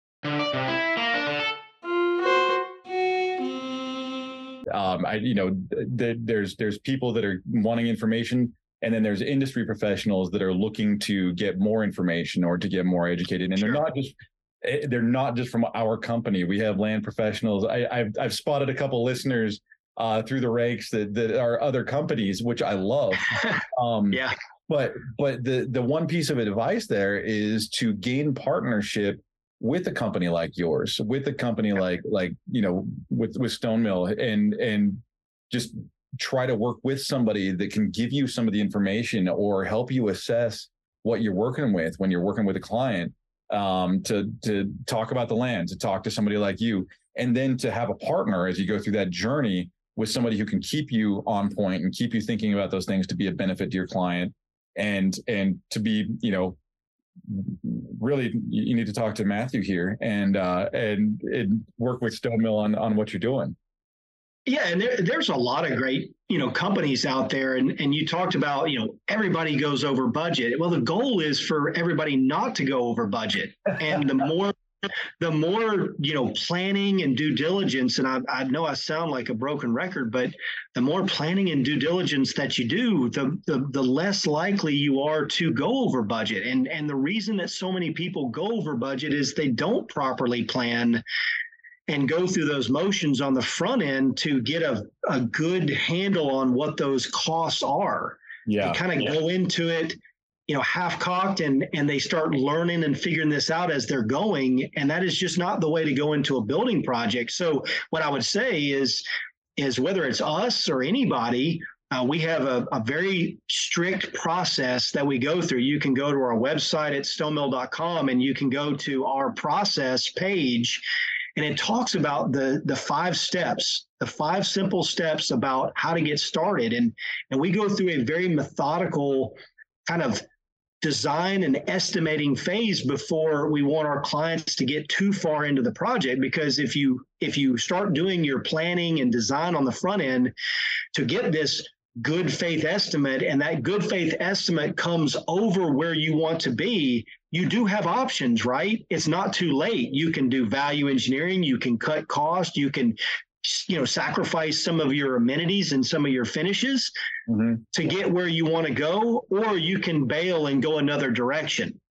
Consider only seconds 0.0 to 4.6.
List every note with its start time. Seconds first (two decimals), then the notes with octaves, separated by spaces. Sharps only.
0.25 D3
0.39 D5
0.53 C3
0.68 E4
0.97 A#3
1.14 D4
1.27 D3
1.39 A4
1.84 F4
2.21 F#4 C5
2.88 F#4
3.41 C4